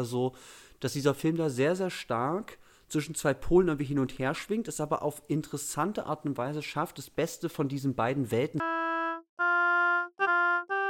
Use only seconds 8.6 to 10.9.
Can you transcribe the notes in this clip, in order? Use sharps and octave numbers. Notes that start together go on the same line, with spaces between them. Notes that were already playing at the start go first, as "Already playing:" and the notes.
Already playing: E4
F4
G4
F4
G4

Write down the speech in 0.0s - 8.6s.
so, dass dieser Film da sehr, sehr stark zwischen zwei Polen irgendwie hin und her schwingt, es aber auf interessante Art und Weise schafft, das Beste von diesen beiden Welten